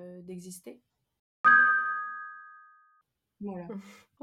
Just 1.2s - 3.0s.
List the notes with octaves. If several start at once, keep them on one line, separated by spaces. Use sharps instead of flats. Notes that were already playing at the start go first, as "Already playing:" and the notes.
D#6 G6 G#6